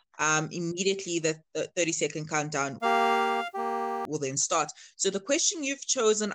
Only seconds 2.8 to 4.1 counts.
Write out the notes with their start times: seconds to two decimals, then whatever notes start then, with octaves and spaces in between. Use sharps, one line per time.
2.82 A#3 G4 F5
3.54 A#3 G4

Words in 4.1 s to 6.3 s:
will then start. So the question you've chosen